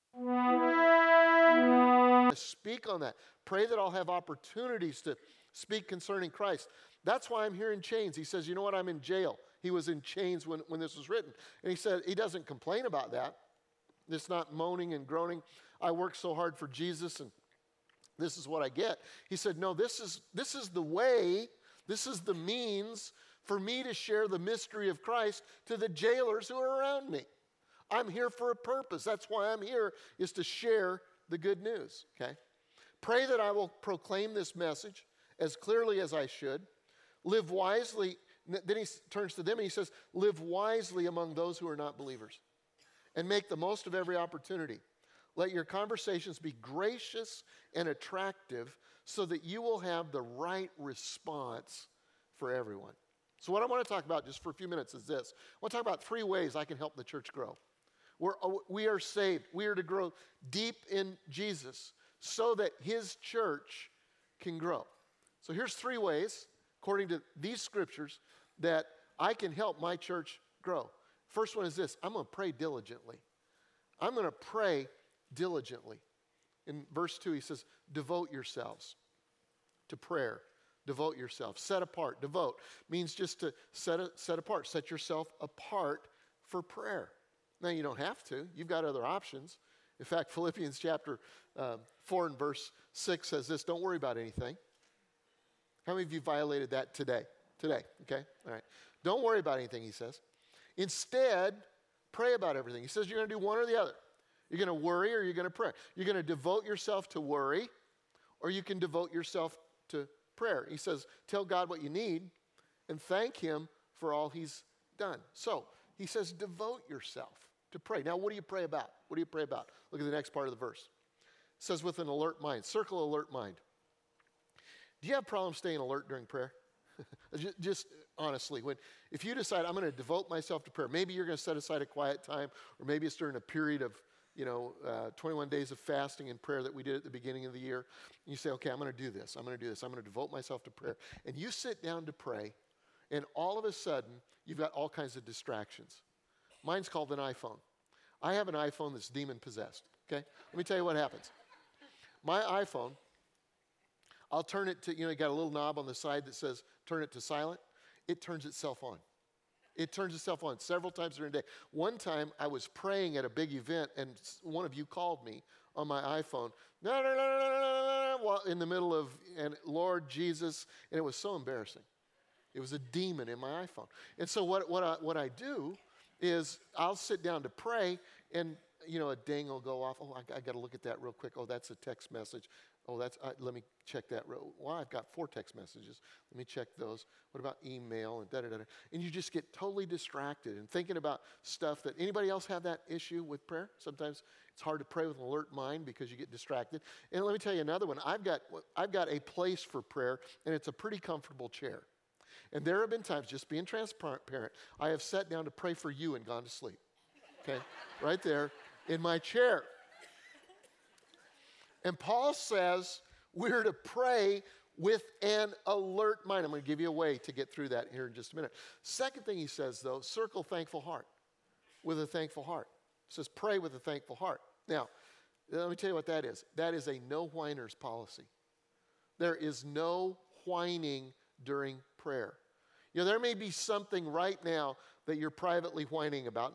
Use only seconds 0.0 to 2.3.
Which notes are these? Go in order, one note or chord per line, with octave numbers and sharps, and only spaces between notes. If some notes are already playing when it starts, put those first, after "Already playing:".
B3
E4
B3